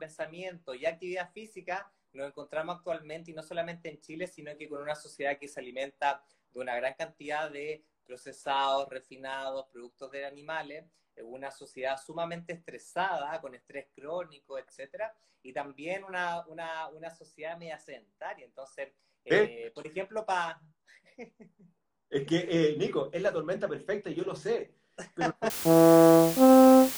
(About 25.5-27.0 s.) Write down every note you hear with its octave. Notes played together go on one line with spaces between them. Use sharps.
E3
C4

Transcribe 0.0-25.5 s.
pensamiento y actividad física, nos encontramos actualmente, y no solamente en Chile, sino que con una sociedad que se alimenta de una gran cantidad de procesados, refinados, productos de animales, una sociedad sumamente estresada, con estrés crónico, etcétera, y también una, una, una sociedad media sedentaria. Entonces, eh, por ejemplo, para... Es que, eh, Nico, es la tormenta perfecta y yo lo sé.